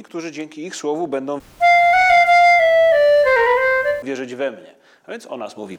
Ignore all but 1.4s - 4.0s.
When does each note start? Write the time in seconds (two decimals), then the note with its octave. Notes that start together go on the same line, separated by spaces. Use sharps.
1.61 F5
1.93 F#5
2.10 F5
2.27 F5
2.59 E5
2.92 D5
3.25 C5
3.36 A#4
3.46 B4
3.57 C5
3.84 D5